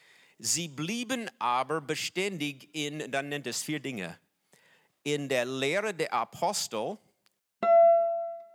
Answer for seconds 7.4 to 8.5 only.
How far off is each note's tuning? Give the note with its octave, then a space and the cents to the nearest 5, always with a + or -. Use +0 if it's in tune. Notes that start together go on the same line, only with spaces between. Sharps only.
E5 +40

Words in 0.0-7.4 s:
Sie blieben aber beständig in, dann nennt es vier Dinge, in der Lehre der Apostel,